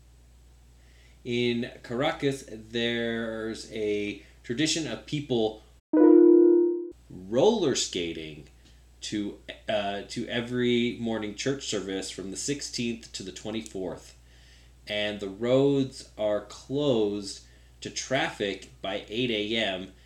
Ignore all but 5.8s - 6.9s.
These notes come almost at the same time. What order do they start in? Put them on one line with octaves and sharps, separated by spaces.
D#4 B4 F4 A#4